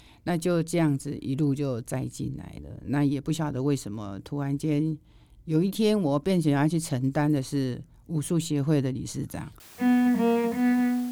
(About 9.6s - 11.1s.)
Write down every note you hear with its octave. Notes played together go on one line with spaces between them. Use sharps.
B3
A#3
B3